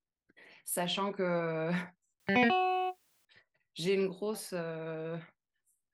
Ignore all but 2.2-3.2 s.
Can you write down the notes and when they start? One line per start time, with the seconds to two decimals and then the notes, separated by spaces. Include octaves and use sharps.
2.29 G3
2.36 B3
2.43 A#3
2.50 F#4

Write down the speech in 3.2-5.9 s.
j'ai une grosse euh,